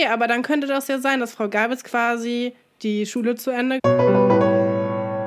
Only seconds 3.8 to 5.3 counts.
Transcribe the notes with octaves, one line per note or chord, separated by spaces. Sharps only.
B2 C#5
B4
G3
B4
A2 B4
C#5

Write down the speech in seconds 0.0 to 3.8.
ja. aber dann könnte das ja sein, dass Frau Gabitz quasi die Schule zu Ende